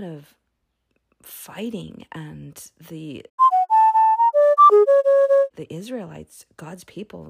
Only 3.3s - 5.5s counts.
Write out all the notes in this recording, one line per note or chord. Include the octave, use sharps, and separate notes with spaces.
C6
F#5
A5
A5
A#5
D5
D6
G#4
C#5
C#5
C#5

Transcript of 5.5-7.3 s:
the Israelites, God's people,